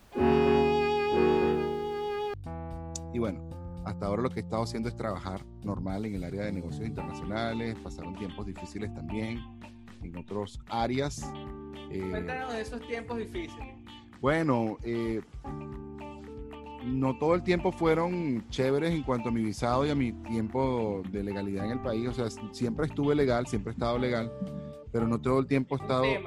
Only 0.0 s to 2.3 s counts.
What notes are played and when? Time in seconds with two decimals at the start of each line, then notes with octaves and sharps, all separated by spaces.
0.16 D#2 C#3 F#3 G#4
1.12 D#2 D#3 F#3
1.59 G#4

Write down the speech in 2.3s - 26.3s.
y bueno, hasta ahora lo que he estado haciendo es trabajar normal en el área de negocios internacionales, pasaron tiempos difíciles también en otras áreas. Eh, Cuéntanos de esos tiempos difíciles. Bueno, eh, no todo el tiempo fueron chéveres en cuanto a mi visado y a mi tiempo de legalidad en el país. O sea, siempre estuve legal, siempre he estado legal, pero no todo el tiempo he estado...